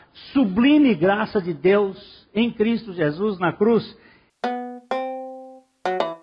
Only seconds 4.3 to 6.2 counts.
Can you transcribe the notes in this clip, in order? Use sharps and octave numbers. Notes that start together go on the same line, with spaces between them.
B3
C4
F#3
E3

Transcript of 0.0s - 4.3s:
sublime graça de Deus em Cristo Jesus na cruz.